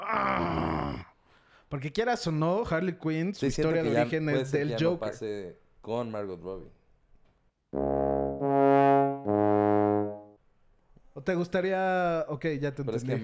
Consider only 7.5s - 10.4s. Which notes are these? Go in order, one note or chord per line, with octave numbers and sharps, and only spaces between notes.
C#2
C#3
G#2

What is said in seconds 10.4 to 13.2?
¿O te gustaría...? Ok, ya te Pero es que entendí.